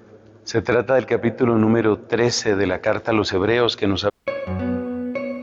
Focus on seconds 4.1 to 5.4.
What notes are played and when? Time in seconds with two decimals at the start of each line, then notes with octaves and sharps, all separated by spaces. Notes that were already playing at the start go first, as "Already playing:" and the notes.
4.28 C#5
4.47 F#2
4.59 B3
5.15 C#5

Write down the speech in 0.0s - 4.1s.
Se trata del capítulo número 13 de la carta a los Hebreos que nos ha